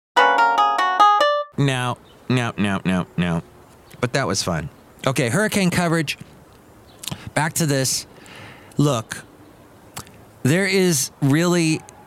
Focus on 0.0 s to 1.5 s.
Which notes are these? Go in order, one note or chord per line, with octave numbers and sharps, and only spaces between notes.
D3 G3 A#3 C#4 B4
A#4
G#4
F#4
G#4
D5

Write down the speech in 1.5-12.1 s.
No, no, no, no, no. But that was fun. Okay, hurricane coverage. Back to this. Look, there is really